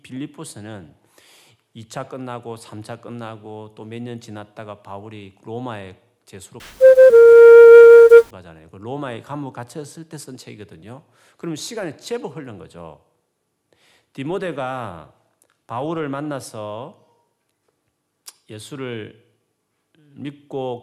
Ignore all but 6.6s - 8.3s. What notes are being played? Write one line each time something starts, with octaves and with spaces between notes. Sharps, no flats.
C5
C5
A#4
A#4